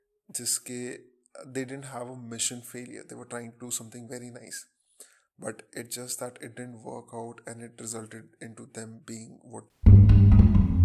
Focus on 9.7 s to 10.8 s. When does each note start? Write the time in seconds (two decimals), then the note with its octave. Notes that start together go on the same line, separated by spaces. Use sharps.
9.86 G2
10.09 G2
10.32 G2
10.39 F2
10.55 F2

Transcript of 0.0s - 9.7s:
Just they didn't have a mission failure. They were trying to do something very nice. But it's just that it didn't work out and it resulted into them being what